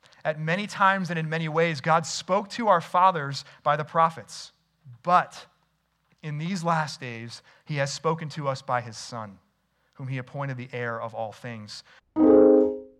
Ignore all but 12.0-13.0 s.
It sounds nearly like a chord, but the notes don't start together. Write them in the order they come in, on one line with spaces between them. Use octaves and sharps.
D#4 C4 A4 G#4 C5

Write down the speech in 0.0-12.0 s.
at many times and in many ways, God spoke to our fathers by the prophets. But in these last days, he has spoken to us by his Son, whom he appointed the heir of all things,